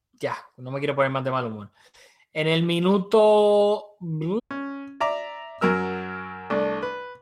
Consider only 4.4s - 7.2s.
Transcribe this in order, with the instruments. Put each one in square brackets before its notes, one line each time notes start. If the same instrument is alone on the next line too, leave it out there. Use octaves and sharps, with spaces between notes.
[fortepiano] C#4
D5 E5 A#5 D6
F#2 F#3 A#4 E6
C2 A3 D4
B4